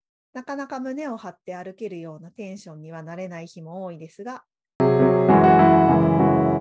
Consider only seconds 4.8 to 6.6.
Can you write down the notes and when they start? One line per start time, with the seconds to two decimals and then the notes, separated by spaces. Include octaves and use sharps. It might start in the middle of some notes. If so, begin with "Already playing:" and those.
Already playing: C3 F#3 G#4
4.99 C3 F#3
5.29 F#2 E3 G#3 F#4
5.44 F#4
5.59 F#2 E3 G#3 E4
5.88 F#2 C#3 E3 G#3
6.19 F#2 C#3 E3 G#3 F#4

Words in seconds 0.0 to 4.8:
なかなか胸を張って歩けるようなテンションにはなれない日も多いですが、